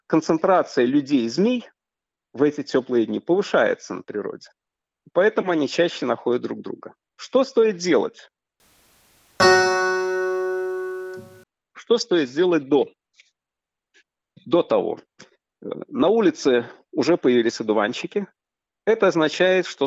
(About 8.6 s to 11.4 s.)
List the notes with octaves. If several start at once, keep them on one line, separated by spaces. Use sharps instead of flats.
F#3 F#4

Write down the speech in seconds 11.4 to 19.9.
Что стоит сделать до? До того. Э, на улице уже появились одуванчики. Это означает, что